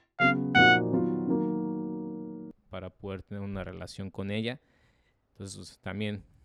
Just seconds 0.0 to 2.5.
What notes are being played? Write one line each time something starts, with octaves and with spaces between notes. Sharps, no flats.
C#3 F#3 B3 F5
A#2 F3 A#3 D#4 F#4 F#5
D#3 F#3 B3 F4
D#3 F#3 A#3